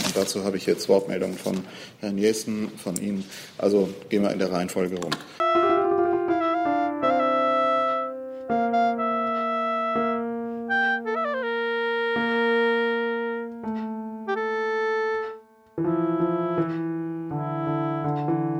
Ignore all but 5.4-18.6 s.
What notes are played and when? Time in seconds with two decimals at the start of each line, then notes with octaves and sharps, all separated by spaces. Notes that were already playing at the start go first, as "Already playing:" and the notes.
Already playing: F4 E5
5.55 F4
5.63 G4
5.70 F4
5.77 G4
5.85 F4
5.91 G4
5.98 F4
6.05 G4
6.13 F4
6.28 E4 F5
6.41 E5
6.54 F5
6.65 D4
7.03 C4 E5
7.10 F5
7.20 E5
8.50 A#3 F5
8.73 F5
8.98 E5
9.95 A#3
10.70 G5
11.06 A4
11.16 E5
11.25 D5
11.34 C5
11.43 A#4
12.16 A#3
13.63 A3
14.28 G4
14.36 A4
15.78 E3
15.84 F3 E4
16.20 F3
16.58 E3
17.30 D3 E4
17.67 D3
18.04 D3
18.28 E3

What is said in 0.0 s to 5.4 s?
Und dazu habe ich jetzt Wortmeldungen von Herrn Jessen, von Ihnen. Also gehen wir in der Reihenfolge rum.